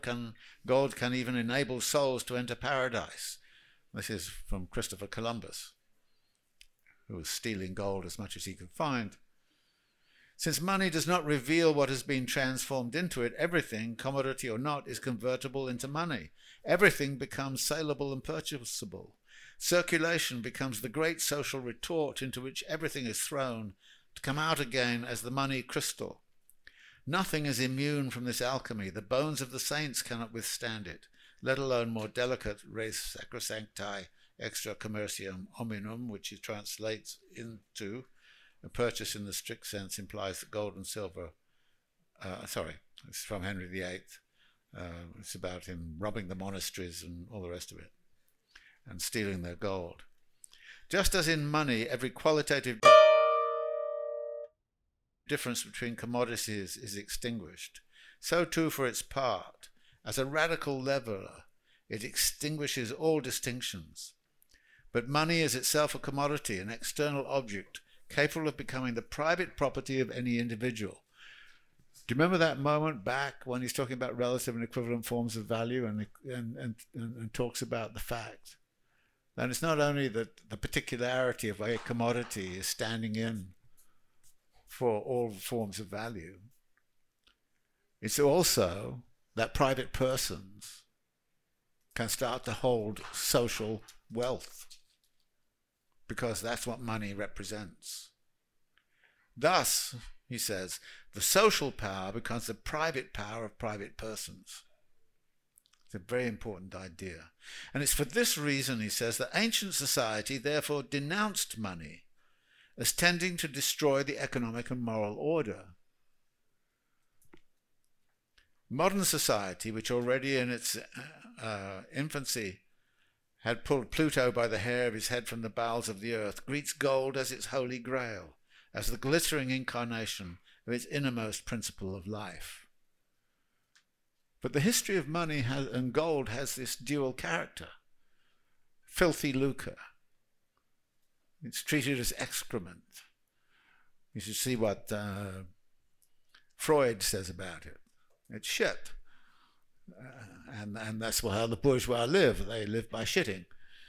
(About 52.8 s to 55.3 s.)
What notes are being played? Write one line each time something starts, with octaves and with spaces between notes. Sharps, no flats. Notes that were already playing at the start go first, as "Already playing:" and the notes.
A#4 D5 D#5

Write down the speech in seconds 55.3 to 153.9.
difference between commodities is extinguished, so too for its part, as a radical leveler, it extinguishes all distinctions. But money is itself a commodity, an external object, capable of becoming the private property of any individual. Do you remember that moment back when he's talking about relative and equivalent forms of value and, and, and, and talks about the fact then it's not only that the particularity of a commodity is standing in for all forms of value, it's also that private persons can start to hold social wealth because that's what money represents. Thus, he says, the social power becomes the private power of private persons. It's a very important idea. And it's for this reason, he says, that ancient society therefore denounced money as tending to destroy the economic and moral order. Modern society, which already in its uh, infancy had pulled Pluto by the hair of his head from the bowels of the earth, greets gold as its holy grail, as the glittering incarnation of its innermost principle of life. But the history of money has, and gold has this dual character filthy lucre. It's treated as excrement. You should see what uh, Freud says about it. It's shit. Uh, and, and that's how the bourgeois live. They live by shitting